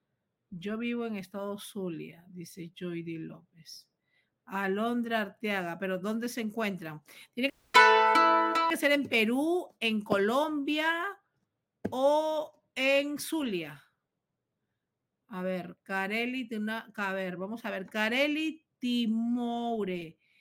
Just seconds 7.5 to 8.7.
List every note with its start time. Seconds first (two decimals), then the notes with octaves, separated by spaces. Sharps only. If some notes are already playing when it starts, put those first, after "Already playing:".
7.74 A3 A4 B4
8.15 E4
8.55 E4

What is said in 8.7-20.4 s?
que ser en Perú, en Colombia o en Zulia. A ver, Carelli, a ver, vamos a ver, Carelli Timoure.